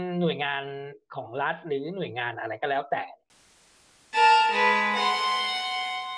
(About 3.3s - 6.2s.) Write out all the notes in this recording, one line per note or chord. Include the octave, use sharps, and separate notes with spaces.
A#4 A5
G#3 B4
F#5 C6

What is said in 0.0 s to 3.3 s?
หน่วยงานของรัฐหรือหน่วยงานอะไรก็แล้วแต่